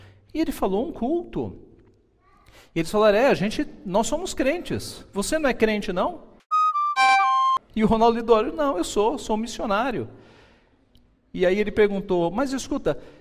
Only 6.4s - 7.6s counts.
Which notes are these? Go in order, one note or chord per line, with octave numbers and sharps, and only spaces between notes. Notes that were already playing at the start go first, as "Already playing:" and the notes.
D#6
D6
G5 C6
D6
C6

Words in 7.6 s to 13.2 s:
E o Ronaldo Lidório: não, eu sou, sou missionário. E aí ele perguntou: mas escuta,